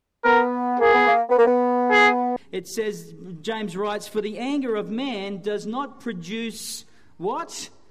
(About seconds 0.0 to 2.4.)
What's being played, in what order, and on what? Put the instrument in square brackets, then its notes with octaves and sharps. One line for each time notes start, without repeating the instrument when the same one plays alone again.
[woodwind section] B3 [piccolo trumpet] A#4
[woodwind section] A#3 [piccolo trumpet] G#4
[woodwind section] B3
A#3
B3
A#3
B3
[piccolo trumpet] G#4